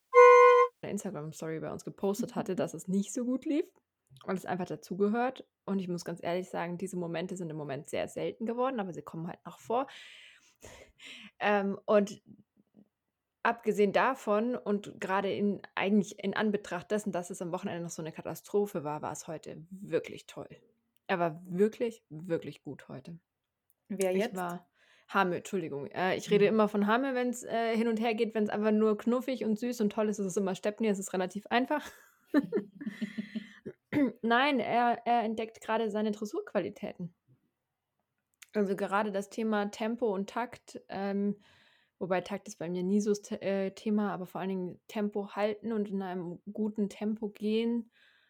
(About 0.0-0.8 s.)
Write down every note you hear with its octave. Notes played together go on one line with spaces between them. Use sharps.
B4 C6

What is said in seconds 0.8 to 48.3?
der Instagram-Story bei uns gepostet hatte, dass es nicht so gut lief und es einfach dazugehört. Und ich muss ganz ehrlich sagen, diese Momente sind im Moment sehr selten geworden, aber sie kommen halt noch vor. ähm, und abgesehen davon und gerade in eigentlich in Anbetracht dessen, dass es am Wochenende noch so eine Katastrophe war, war es heute wirklich toll. Er war wirklich, wirklich gut heute. Wer ich jetzt? War, Hame, Entschuldigung. Äh, ich rede mhm. immer von Hame, wenn es äh, hin und her geht. Wenn es einfach nur knuffig und süß und toll ist, ist es immer Stepney. Es ist relativ einfach. Nein, er, er entdeckt gerade seine Dressurqualitäten. Also gerade das Thema Tempo und Takt, ähm, wobei Takt ist bei mir nie so das äh, Thema, aber vor allen Dingen Tempo halten und in einem guten Tempo gehen,